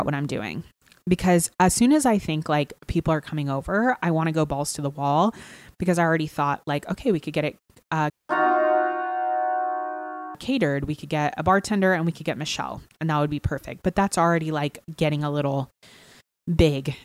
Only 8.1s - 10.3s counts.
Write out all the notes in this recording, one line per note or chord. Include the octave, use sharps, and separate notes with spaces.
D#4 F4 F#4 A#5